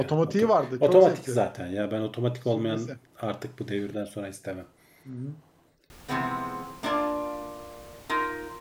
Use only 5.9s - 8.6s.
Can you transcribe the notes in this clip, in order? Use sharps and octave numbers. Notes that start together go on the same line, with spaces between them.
C3 E3 F3 G#3 B3 C4
A#3 D4 F4 D5 A5
D#4 F4 A#4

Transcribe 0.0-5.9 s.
Otomatiği Oto- vardı. Çok Otomatik zevkli. zaten ya. Ben otomatik olmayan Neyse. artık bu devirden sonra istemem. Hı.